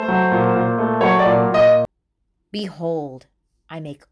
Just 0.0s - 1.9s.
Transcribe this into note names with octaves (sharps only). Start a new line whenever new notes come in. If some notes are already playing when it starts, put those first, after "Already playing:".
Already playing: A3 C5
F#3
A#2
A#2
A3
F#3 C#5
D5
A#2
A#2
D#5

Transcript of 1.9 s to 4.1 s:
Behold, I make